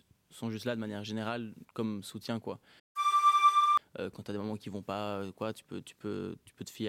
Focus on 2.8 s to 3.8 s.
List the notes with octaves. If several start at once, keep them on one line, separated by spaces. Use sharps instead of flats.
D6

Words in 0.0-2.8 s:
sont juste là de manière générale comme soutien quoi.